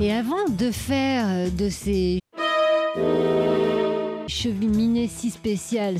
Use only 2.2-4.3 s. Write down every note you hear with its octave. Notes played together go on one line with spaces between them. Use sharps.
E4 D#5
E2 A3 D#4 G4